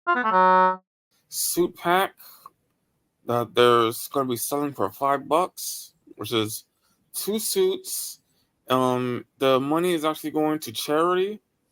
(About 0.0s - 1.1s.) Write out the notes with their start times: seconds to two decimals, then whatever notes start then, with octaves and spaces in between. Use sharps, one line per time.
0.07 F4
0.15 B3
0.24 A3
0.32 F#3